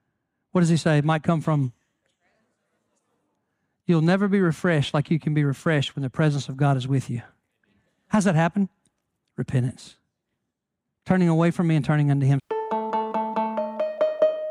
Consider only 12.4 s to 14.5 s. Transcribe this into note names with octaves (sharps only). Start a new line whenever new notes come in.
A4
A3
A3
A3
A3
D#5
D#5
D#5
D#5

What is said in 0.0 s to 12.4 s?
what does he say? Might come from. You'll never be refreshed like you can be refreshed when the presence of God is with you. How's that happen? Repentance turning away from me and turning unto him.